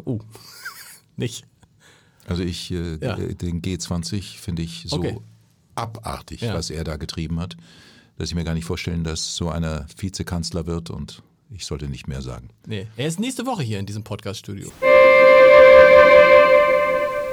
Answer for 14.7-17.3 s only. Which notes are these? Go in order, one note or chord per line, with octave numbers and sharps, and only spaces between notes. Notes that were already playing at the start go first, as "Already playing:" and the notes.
C5 D5